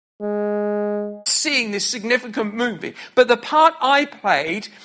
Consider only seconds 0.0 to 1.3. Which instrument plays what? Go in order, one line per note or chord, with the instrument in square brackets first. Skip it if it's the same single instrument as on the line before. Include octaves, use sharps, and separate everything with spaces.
[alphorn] G#3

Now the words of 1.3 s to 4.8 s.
seeing this significant movie. But the part I played,